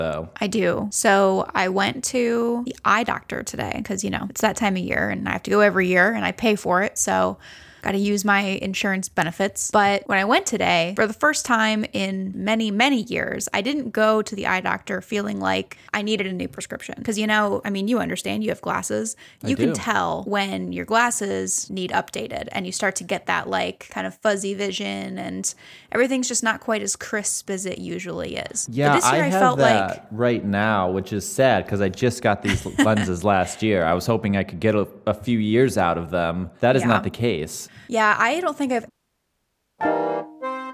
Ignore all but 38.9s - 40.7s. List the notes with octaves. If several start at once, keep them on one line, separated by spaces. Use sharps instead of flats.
E3 G3 A#3 D#4 F5 A5
C4 C5